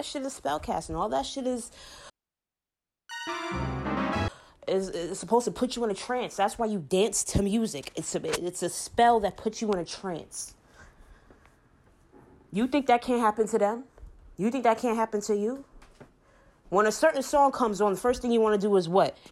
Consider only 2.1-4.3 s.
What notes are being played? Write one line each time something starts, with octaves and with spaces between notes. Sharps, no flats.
A#5 F#6
E4 F4 D6
C#2 C3 F#3
D#3 G#3 A3 C4 D4
G3 C4 C#4 D#4 E4
E2 G2 A#2 E5 G#5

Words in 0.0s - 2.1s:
shit is spellcasting. All that shit is